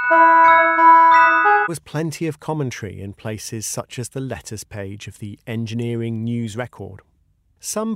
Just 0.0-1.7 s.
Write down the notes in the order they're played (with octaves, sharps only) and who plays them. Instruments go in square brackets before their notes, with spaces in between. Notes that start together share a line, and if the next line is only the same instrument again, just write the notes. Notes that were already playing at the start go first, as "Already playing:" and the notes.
Already playing: [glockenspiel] B5 D#6 F#6 C#7 E7
[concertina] E4
[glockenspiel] E6 G#6 C#7
[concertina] E4
[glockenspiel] D#6 F#6 B6 E7
[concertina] G#4